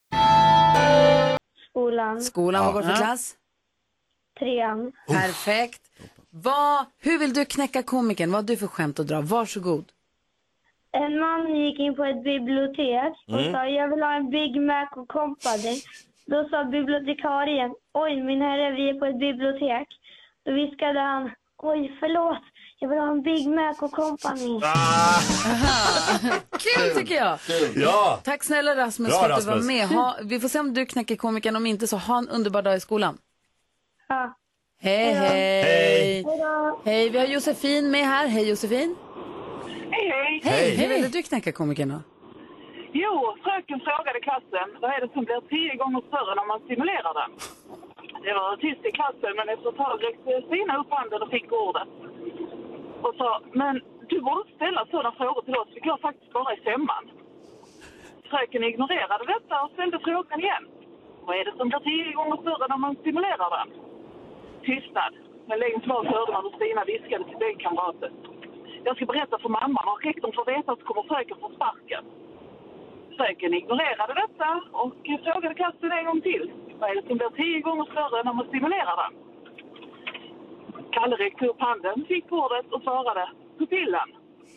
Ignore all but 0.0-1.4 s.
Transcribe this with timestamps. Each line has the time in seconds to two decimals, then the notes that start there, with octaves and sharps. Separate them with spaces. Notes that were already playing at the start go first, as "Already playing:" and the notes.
0.12 G#1 D2 B2 E4 E5 A5
0.74 C4 D4 B4 D5 G#5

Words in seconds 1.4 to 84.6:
Skolan. Skolan, vad går det för klass? Trean. Perfekt. Vad, hur vill du knäcka komikern? Vad har du för skämt att dra? Varsågod. En man gick in på ett bibliotek och sa jag vill ha en Big Mac och Company. Då sa bibliotekarien oj min herre vi är på ett bibliotek. Då viskade han oj förlåt jag vill ha en Big Mac och Company. Kul tycker jag. Ja! Tack snälla Rasmus Bra, för att du var med. Ha, vi får se om du knäcker komikern. Om inte så ha en underbar dag i skolan. Ja. Hej, hej. Hej. Hej, vi har Josefin med här. Hej Josefin. Hej, hej. Hej. Hur ville du knäcka komikern då? Jo, fröken frågade klassen vad är det som blir tio gånger större när man stimulerar den. Det var tyst i klassen, men efter ett tag räckte Stina upp handen och fick ordet. Och sa, men du borde inte ställa sådana frågor till oss, vi går faktiskt bara i femman. Fröken ignorerade detta och ställde frågan igen. Vad är det som blir tio gånger större när man stimulerar den? Tystnad. Men längst bak hörde man hur Stina viskade till bänkkamraten. Jag ska berätta för mamma. och rektorn får veta så kommer fröken få sparken. Fröken ignorerade detta och frågade klassen en gång till. Vad är det som blir tio gånger större när man stimulerar den? Kalle räckte upp handen, fick ordet och svarade pupillen.